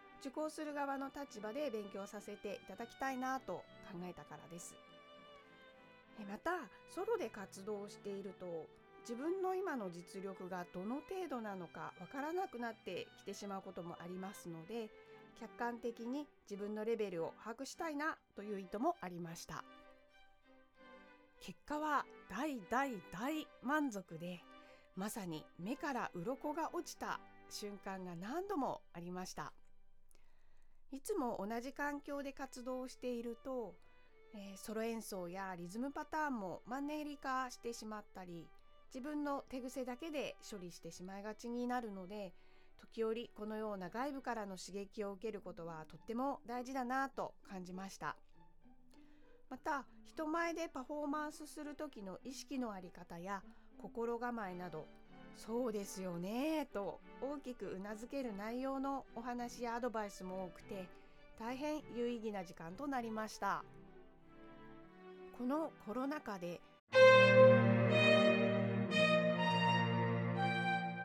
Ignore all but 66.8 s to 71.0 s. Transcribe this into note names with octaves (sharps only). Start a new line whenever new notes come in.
A#2 G3 C5
D#5
A#2 F3 D#5
A#5
G5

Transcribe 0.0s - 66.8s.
受講する側の立場で勉強させていただきたいなと考えたからです。またソロで活動していると自分の今の実力がどの程度なのかわからなくなってきてしまうこともありますので客観的に自分のレベルを把握したいなという意図もありました。結果は大大大満足でまさに目から鱗が落ちた瞬間が何度もありました。いつも同じ環境で活動していると、えー、ソロ演奏やリズムパターンもマンネリ化してしまったり自分の手癖だけで処理してしまいがちになるので時折このような外部からの刺激を受けることはとっても大事だなと感じました。また人前でパフォーマンスする時の意識の在り方や心構えなどそうですよねと大きくうなずける内容のお話やアドバイスも多くて大変有意義な時間となりました。このコロナ禍で